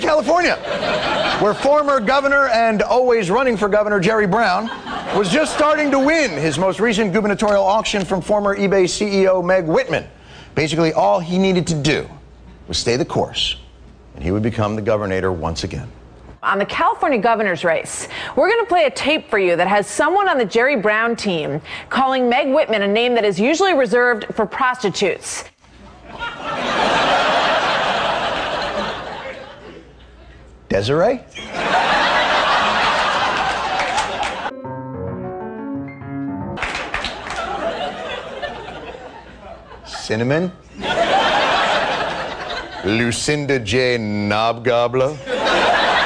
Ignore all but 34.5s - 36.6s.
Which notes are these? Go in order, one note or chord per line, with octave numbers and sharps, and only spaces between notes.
C4
C3
F#1
B1
F#4
A3
C#4
C#3
C7
C#3
G2
C#2